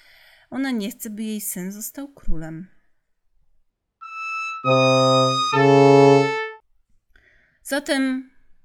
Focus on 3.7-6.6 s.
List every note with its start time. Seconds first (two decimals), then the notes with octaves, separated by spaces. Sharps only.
4.04 E6
4.66 C3 D#6
5.54 C#3 A4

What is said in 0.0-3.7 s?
Ona nie chce, by jej syn został królem.